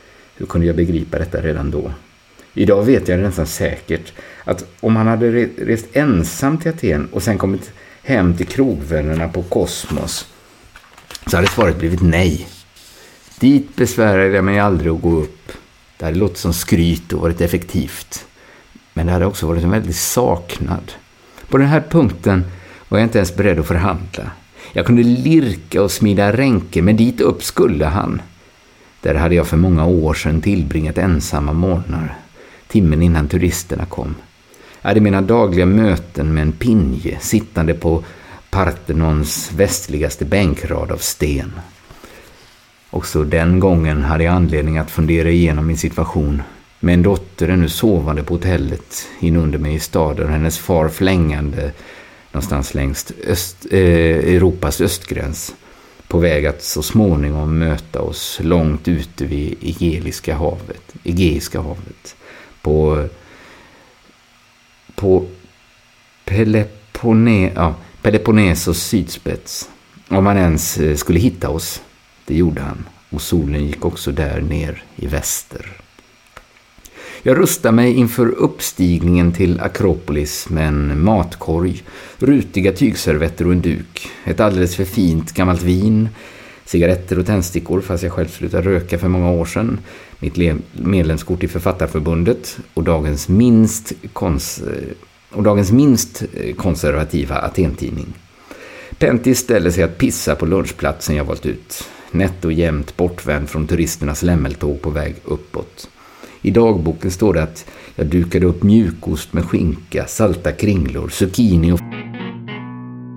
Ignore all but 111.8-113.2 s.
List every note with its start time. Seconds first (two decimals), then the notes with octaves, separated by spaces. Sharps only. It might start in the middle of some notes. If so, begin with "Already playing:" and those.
Already playing: B1 A#2
111.92 G#3 B3
112.14 B3
112.19 F#3 A#3
112.48 B1 B2 G#3